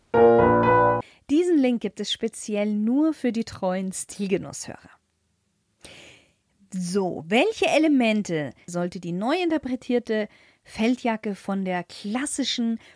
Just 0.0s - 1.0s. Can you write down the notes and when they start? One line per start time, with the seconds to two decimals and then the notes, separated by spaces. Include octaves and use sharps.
0.14 A#2 A#4
0.38 A#1 B4
0.63 A#2 B4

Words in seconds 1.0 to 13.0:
Diesen Link gibt es speziell nur für die treuen Stilgenusshörer. So, welche Elemente sollte die neu interpretierte Feldjacke von der klassischen,